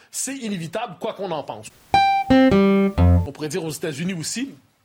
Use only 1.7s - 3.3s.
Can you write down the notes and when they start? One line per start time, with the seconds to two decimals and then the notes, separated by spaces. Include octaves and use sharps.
1.94 G5
2.30 C4
2.51 G3
2.98 F2